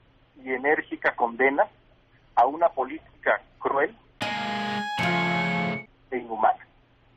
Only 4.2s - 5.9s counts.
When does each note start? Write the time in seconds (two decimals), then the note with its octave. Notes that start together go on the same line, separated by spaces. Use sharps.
4.22 G#3 A#3 D#5 G#5
4.99 C#3 F3 A3 F4 C#7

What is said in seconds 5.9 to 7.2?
e inhumana.